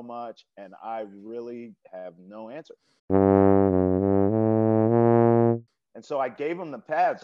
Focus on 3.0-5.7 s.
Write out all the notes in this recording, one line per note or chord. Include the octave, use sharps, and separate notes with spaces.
G2
F#2
G2
A2
A#2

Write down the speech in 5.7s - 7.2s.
And so I gave him the pads.